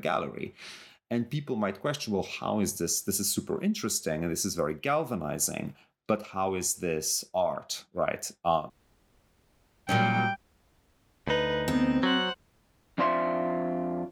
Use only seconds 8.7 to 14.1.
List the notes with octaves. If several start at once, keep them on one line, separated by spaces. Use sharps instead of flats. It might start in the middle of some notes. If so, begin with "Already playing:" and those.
A#2 F#3 G3 C#4 G5
D2 D#4 B4
B3 C4
F#3 C5 F#5
F2 D4 F4 C5 E5 C6